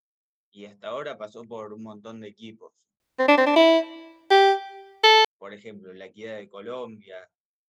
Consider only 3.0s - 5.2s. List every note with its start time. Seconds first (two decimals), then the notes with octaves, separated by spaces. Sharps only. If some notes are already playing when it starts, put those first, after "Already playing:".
3.19 C4
3.28 D4
3.38 C4
3.46 D4
3.56 E4
4.31 G4
5.04 A4